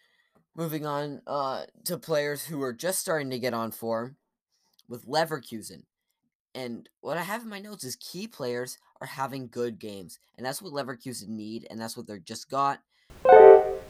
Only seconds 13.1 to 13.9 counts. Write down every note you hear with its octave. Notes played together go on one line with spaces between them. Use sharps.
G4 A4 C5 D#5 F#5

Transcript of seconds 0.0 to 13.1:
Moving on uh, to players who are just starting to get on form with Leverkusen. And what I have in my notes is key players are having good games. And that's what Leverkusen need, and that's what they're just got.